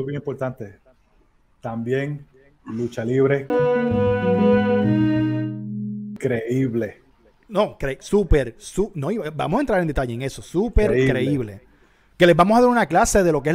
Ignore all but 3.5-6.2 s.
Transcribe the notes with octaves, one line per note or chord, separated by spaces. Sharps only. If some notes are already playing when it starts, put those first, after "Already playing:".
Already playing: B3 D4
D3
A#3
G#2 B3
G#2
F#3
G#3 B3
G#2
G#3
B2 D#4
B2
B2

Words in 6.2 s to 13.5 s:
creíble. No, cre- súper, su- no, vamos a entrar en detalle en eso, súper creíble. Creíble. Que les vamos a dar una clase de lo que es